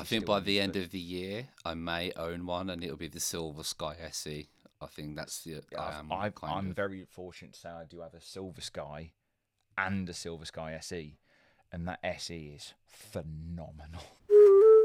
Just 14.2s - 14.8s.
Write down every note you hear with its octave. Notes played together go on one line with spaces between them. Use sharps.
G#4
G4
A4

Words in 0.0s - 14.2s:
I think by the end of the year, I may own one, and it'll be the Silver Sky SE. I think that's the. I I've- am I've- I'm of. very fortunate to say I do have a Silver Sky and a Silver Sky SE, and that SE is phenomenal.